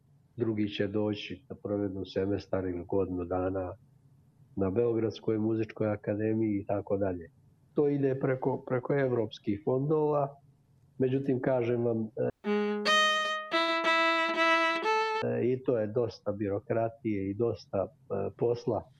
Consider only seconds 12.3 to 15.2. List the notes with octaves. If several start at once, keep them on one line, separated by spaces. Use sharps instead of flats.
G#3
D#5
E4
E4
E4
A4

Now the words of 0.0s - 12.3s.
drugi će doći da provedu semestar ili godinu dana na Beogradskoj muzičkoj akademiji i tako dalje. To ide preko, preko evropskih fondova, Međutim, kažem vam, e,